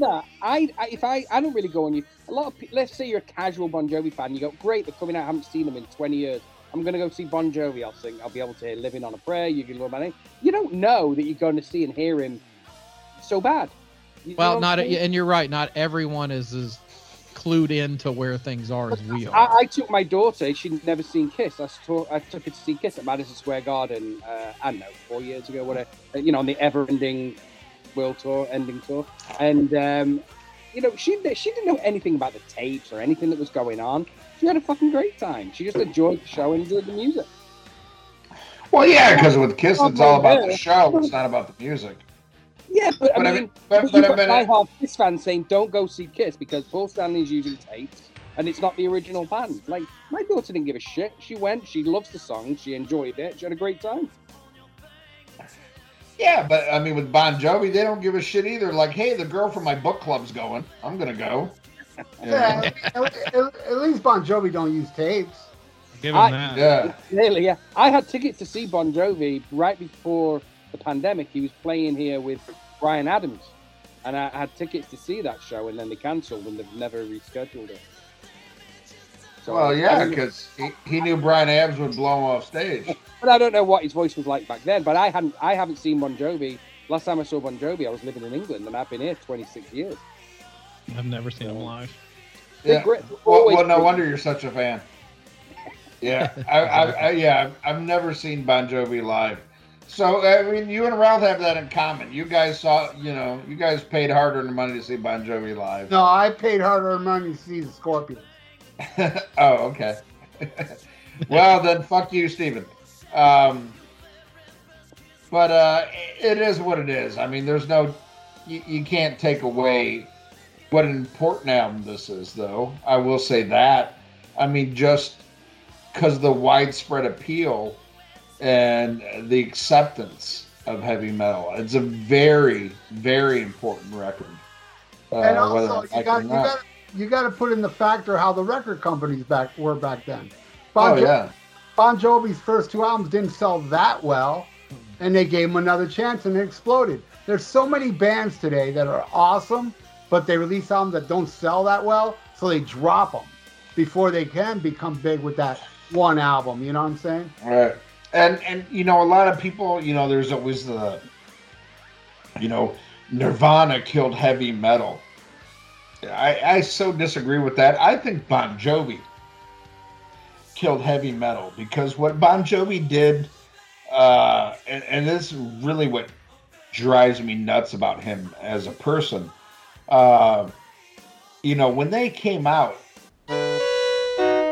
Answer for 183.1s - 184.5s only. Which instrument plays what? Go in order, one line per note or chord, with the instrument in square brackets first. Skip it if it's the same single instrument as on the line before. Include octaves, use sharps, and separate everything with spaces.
[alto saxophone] D3 [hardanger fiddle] B4
[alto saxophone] C#5
[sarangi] D#4 [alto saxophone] F#4